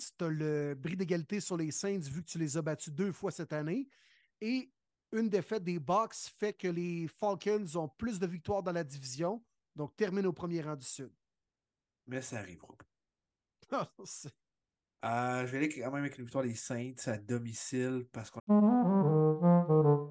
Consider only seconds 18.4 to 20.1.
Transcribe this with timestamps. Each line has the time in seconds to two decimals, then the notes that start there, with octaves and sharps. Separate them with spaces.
18.49 G#3
18.61 G#3
18.70 B3
18.83 F3
18.89 G3
19.03 D3
19.10 D#3
19.39 F3
19.68 D#3
19.83 D3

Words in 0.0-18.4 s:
Tu as le bris d'égalité sur les Saints vu que tu les as battus deux fois cette année. Et une défaite des Bucks fait que les Falcons ont plus de victoires dans la division, donc terminent au premier rang du Sud. Mais ça arrivera pas. C'est- Euh, je vais aller quand même avec une victoire des Saints à domicile parce qu'on